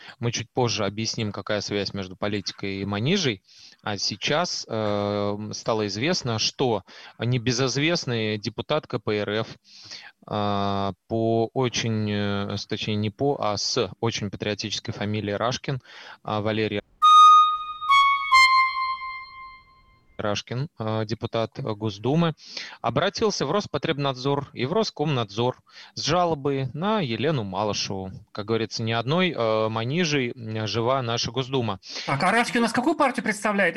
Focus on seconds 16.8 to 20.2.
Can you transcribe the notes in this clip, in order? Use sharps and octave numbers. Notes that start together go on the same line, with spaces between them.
D#6
C#6
C6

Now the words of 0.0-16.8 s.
Мы чуть позже объясним, какая связь между политикой и манижей. А сейчас э, стало известно, что небезызвестный депутат КПРФ э, по очень, э, точнее не по, а с очень патриотической фамилией Рашкин, э, Валерий